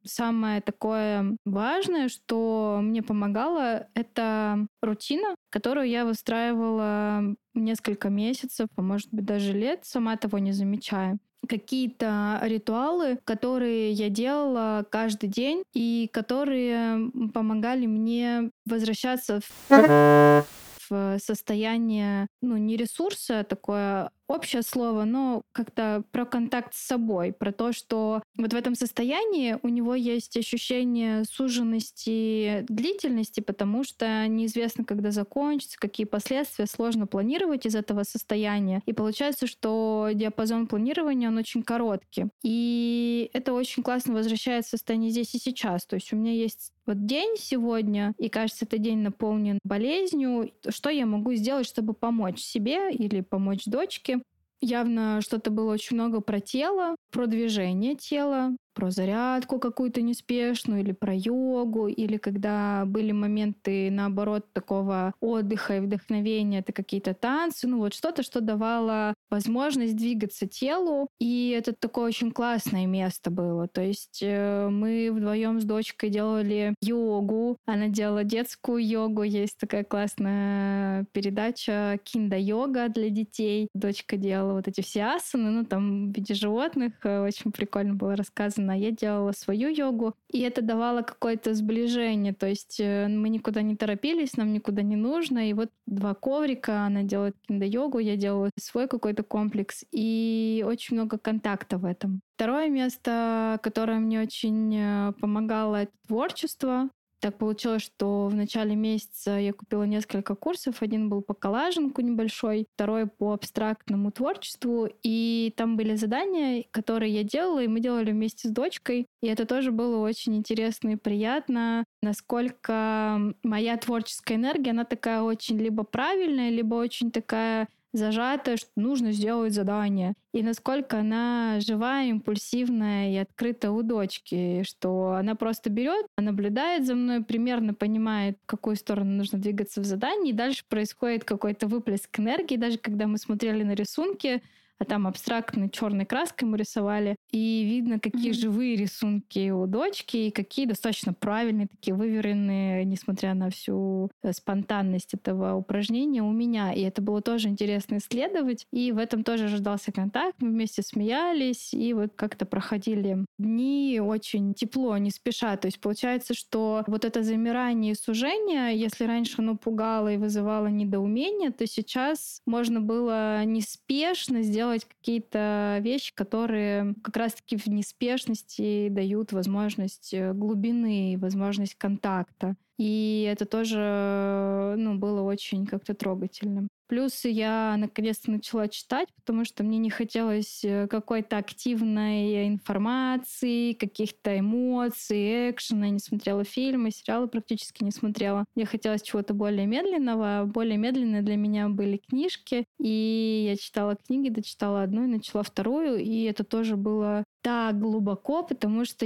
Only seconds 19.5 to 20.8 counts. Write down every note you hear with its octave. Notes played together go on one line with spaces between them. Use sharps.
C#4
A3
D#4
D3